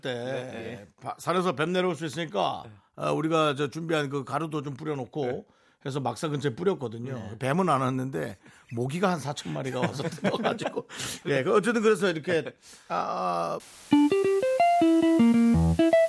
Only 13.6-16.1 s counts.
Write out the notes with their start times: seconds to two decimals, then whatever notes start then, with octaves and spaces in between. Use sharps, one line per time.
13.93 D4
14.12 G4
14.24 G4
14.43 C5
14.60 F5
14.81 E4
15.02 E4
15.19 A#3
15.34 A#3
15.54 E2
15.79 E4
15.93 E5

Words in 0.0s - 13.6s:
때 바- 산에서 뱀 내려올 수 있으니까 어, 우리가 저 준비한 그 가루도 좀 뿌려놓고 해서 막사 근처에 뿌렸거든요. 뱀은 안 왔는데 모기가 한 4천 마리가 와서 들어가지고 예, 그 어쨌든 그래서 이렇게 아,